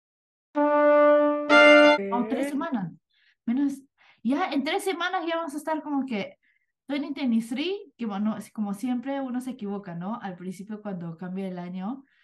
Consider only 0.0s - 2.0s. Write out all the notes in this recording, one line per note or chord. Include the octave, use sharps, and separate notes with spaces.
D4
D4 F5